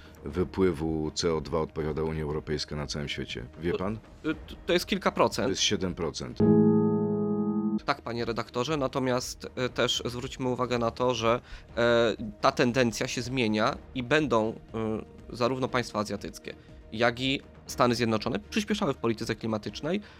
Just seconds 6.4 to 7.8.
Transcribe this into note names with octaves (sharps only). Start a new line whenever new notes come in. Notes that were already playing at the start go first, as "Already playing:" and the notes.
Already playing: A2 E3 G#3 G#4